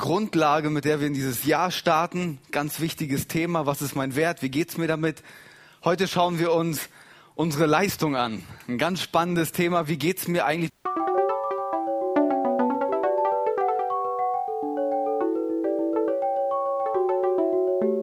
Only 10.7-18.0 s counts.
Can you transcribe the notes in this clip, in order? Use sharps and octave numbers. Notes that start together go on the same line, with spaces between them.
F#4 D6
E4 G5
F#4
G4 C#5
A4 B5
D6
G4
G5
E4 G5
C#5
F#4
D4 E5
C#4 G5
B3 C#5
B3 A5
C#4
B4
C#4
E4 G4
F#4 D5
A5
G4
B4
A4 B4
G4 F#5
A4
G4 B4
C#6
B4
F#5
G5
A4
D4
C#5
G5
A4
E4 F#4
B4
E4
G4 D5
E4
A4 B4
G4 C#5
G5
C#5
C#6
C#5
G5
A4
F#4 G4
A4 C#5
F#4 G4
E4 E5
F#4
C#5
A3 G4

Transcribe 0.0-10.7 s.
Grundlage, mit der wir in dieses Jahr starten. Ganz wichtiges Thema. Was ist mein Wert? Wie geht's mir damit? Heute schauen wir uns unsere Leistung an. Ein ganz spannendes Thema. Wie geht's mir eigentlich